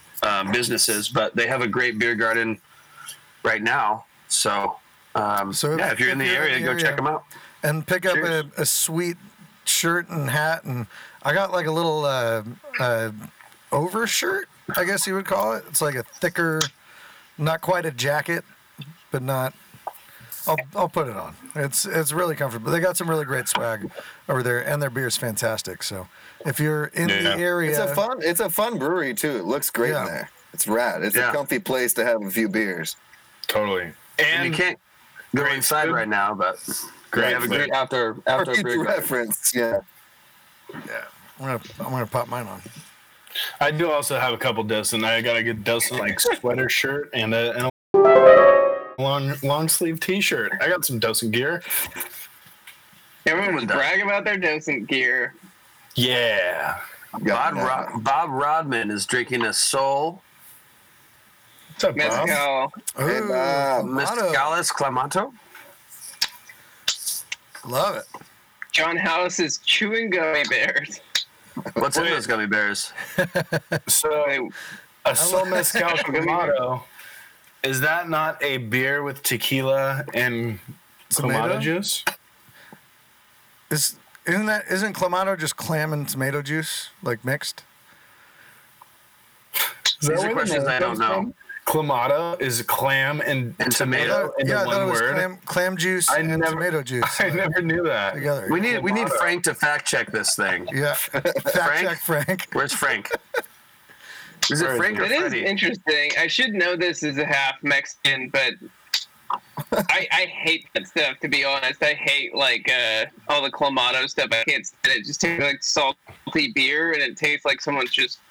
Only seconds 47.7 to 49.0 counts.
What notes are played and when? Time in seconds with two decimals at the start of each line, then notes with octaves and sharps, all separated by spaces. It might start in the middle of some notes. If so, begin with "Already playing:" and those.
47.94 G4
48.05 E5
48.15 C5
48.26 D#5
48.37 C#5